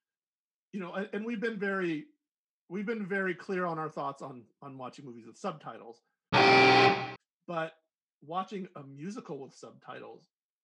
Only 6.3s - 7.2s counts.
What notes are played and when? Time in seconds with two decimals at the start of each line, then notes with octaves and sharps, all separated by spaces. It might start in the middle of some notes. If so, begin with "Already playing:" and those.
6.33 B1 G4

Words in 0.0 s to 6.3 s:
You know, and we've been very we've been very clear on our thoughts on on watching movies with subtitles,